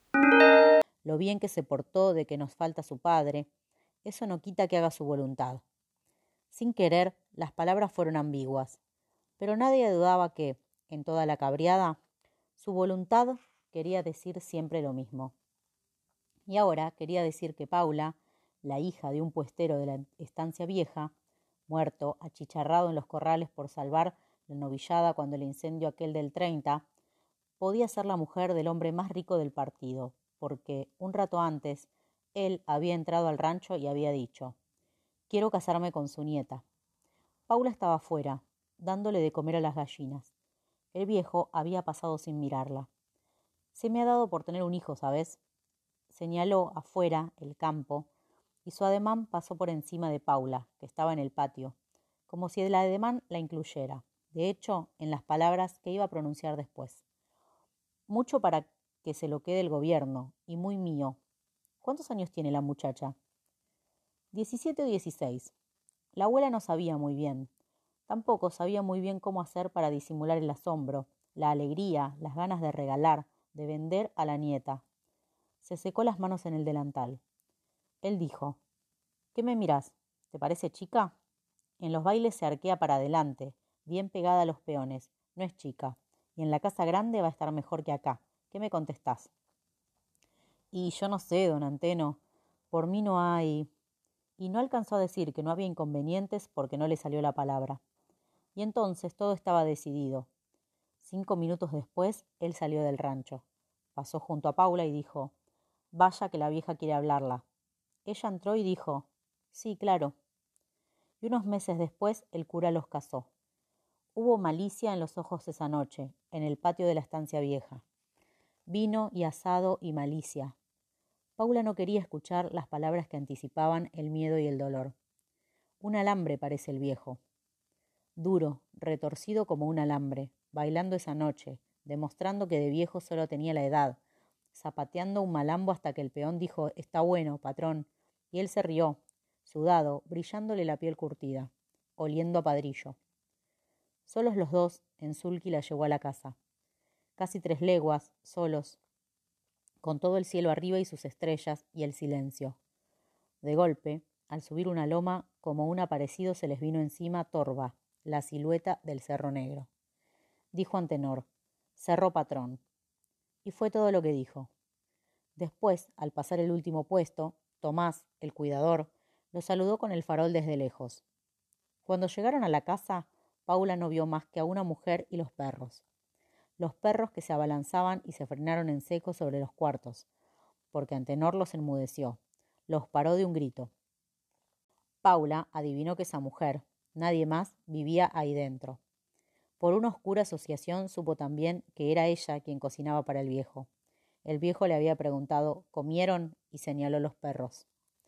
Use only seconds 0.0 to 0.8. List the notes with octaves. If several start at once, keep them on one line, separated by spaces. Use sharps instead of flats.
C#4
D4
A#4
D#5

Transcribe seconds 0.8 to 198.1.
lo bien que se portó de que nos falta su padre, eso no quita que haga su voluntad. Sin querer, las palabras fueron ambiguas, pero nadie dudaba que, en toda la cabriada, su voluntad quería decir siempre lo mismo. Y ahora quería decir que Paula, la hija de un puestero de la estancia vieja, muerto, achicharrado en los corrales por salvar la novillada cuando el incendio aquel del treinta, podía ser la mujer del hombre más rico del partido, porque un rato antes él había entrado al rancho y había dicho Quiero casarme con su nieta. Paula estaba fuera, dándole de comer a las gallinas. El viejo había pasado sin mirarla. Se me ha dado por tener un hijo, ¿sabes? Señaló afuera el campo, y su ademán pasó por encima de Paula, que estaba en el patio, como si el ademán la incluyera, de hecho, en las palabras que iba a pronunciar después. Mucho para que se lo quede el gobierno, y muy mío. ¿Cuántos años tiene la muchacha? Diecisiete o dieciséis. La abuela no sabía muy bien. Tampoco sabía muy bien cómo hacer para disimular el asombro, la alegría, las ganas de regalar, de vender a la nieta. Se secó las manos en el delantal. Él dijo ¿Qué me mirás? ¿Te parece chica? En los bailes se arquea para adelante, bien pegada a los peones. No es chica y en la casa grande va a estar mejor que acá. ¿Qué me contestás? Y yo no sé, don Anteno, por mí no hay. Y no alcanzó a decir que no había inconvenientes porque no le salió la palabra. Y entonces todo estaba decidido. Cinco minutos después, él salió del rancho. Pasó junto a Paula y dijo Vaya que la vieja quiere hablarla. Ella entró y dijo Sí, claro. Y unos meses después el cura los casó. Hubo malicia en los ojos esa noche, en el patio de la estancia vieja. Vino y asado y malicia. Paula no quería escuchar las palabras que anticipaban el miedo y el dolor. Un alambre parece el viejo. Duro, retorcido como un alambre, bailando esa noche, demostrando que de viejo solo tenía la edad, zapateando un malambo hasta que el peón dijo Está bueno, patrón, y él se rió, sudado, brillándole la piel curtida, oliendo a padrillo. Solos los dos, en Sulki la llevó a la casa. Casi tres leguas, solos, con todo el cielo arriba y sus estrellas y el silencio. De golpe, al subir una loma, como un aparecido se les vino encima Torba, la silueta del Cerro Negro. Dijo Antenor, Cerro Patrón. Y fue todo lo que dijo. Después, al pasar el último puesto, Tomás, el cuidador, lo saludó con el farol desde lejos. Cuando llegaron a la casa, Paula no vio más que a una mujer y los perros. Los perros que se abalanzaban y se frenaron en seco sobre los cuartos, porque Antenor los enmudeció. Los paró de un grito. Paula adivinó que esa mujer, nadie más, vivía ahí dentro. Por una oscura asociación supo también que era ella quien cocinaba para el viejo. El viejo le había preguntado ¿comieron? y señaló los perros.